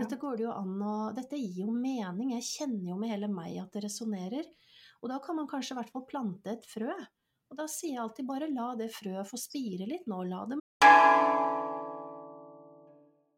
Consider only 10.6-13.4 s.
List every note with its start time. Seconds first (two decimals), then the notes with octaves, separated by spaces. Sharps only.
10.82 D3 E3 C#4 G#5